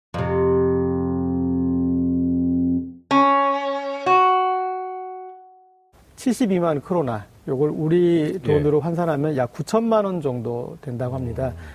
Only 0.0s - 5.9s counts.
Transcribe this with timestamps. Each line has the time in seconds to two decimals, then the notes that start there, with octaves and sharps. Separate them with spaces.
0.14 F2 C3
3.11 C#4
4.06 F#4